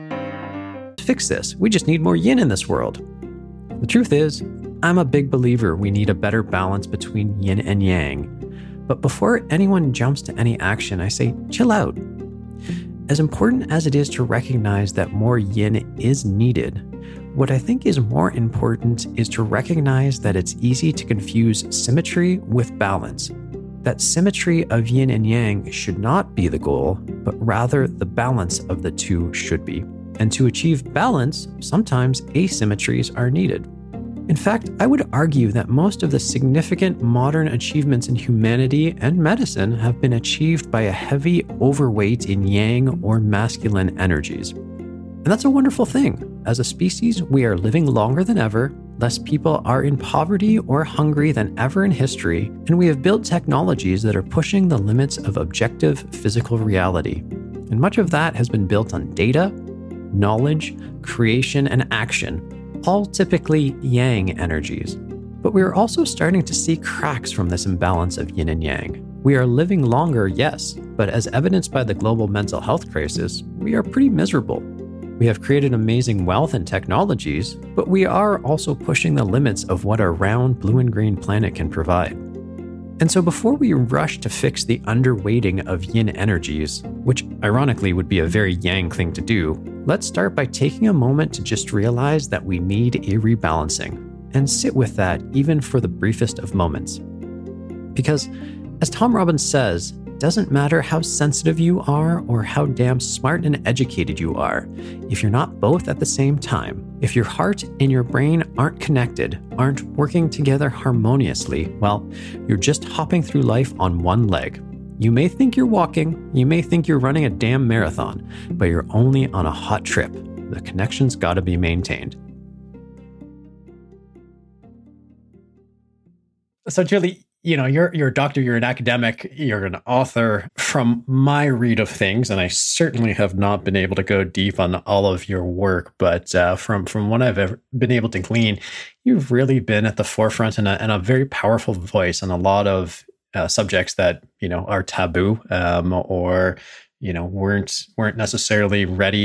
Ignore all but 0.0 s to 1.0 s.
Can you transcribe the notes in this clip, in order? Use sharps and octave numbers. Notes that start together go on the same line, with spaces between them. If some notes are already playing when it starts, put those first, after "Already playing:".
Already playing: D#3
G2 C4
C4
G2
D4
C4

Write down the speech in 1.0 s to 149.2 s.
fix this, we just need more yin in this world. The truth is, I'm a big believer we need a better balance between yin and yang. But before anyone jumps to any action, I say, chill out. As important as it is to recognize that more yin is needed, what I think is more important is to recognize that it's easy to confuse symmetry with balance. That symmetry of yin and yang should not be the goal, but rather the balance of the two should be. And to achieve balance, sometimes asymmetries are needed. In fact, I would argue that most of the significant modern achievements in humanity and medicine have been achieved by a heavy overweight in yang or masculine energies. And that's a wonderful thing. As a species, we are living longer than ever, less people are in poverty or hungry than ever in history, and we have built technologies that are pushing the limits of objective physical reality. And much of that has been built on data, knowledge, creation, and action, all typically yang energies. But we are also starting to see cracks from this imbalance of yin and yang. We are living longer, yes, but as evidenced by the global mental health crisis, we are pretty miserable. We have created amazing wealth and technologies, but we are also pushing the limits of what our round blue and green planet can provide. And so, before we rush to fix the underweighting of yin energies, which ironically would be a very yang thing to do, let's start by taking a moment to just realize that we need a rebalancing and sit with that even for the briefest of moments. Because, as Tom Robbins says, doesn't matter how sensitive you are or how damn smart and educated you are, if you're not both at the same time, if your heart and your brain aren't connected, aren't working together harmoniously, well, you're just hopping through life on one leg. You may think you're walking, you may think you're running a damn marathon, but you're only on a hot trip. The connection's gotta be maintained. So, Julie, you know, you're you're a doctor, you're an academic, you're an author. From my read of things, and I certainly have not been able to go deep on all of your work, but uh, from from what I've ever been able to glean, you've really been at the forefront and a, and a very powerful voice on a lot of uh, subjects that you know are taboo um, or you know weren't weren't necessarily ready